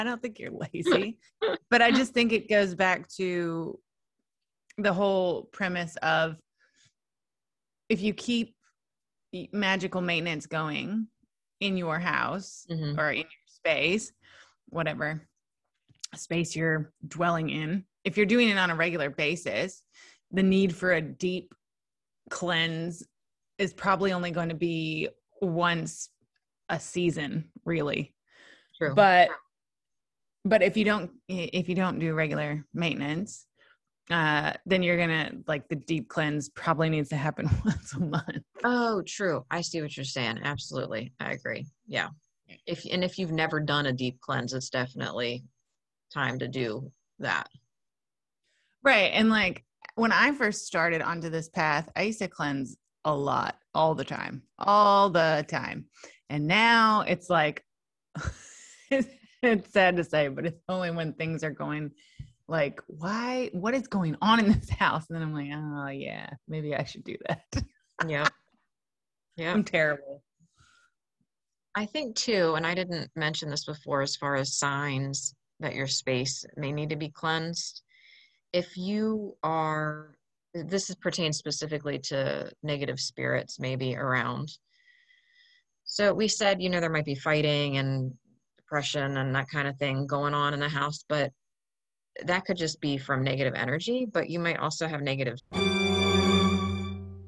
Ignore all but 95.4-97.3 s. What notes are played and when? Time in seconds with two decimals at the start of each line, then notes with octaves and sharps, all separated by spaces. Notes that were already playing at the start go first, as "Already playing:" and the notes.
95.54 F#2 G3 D6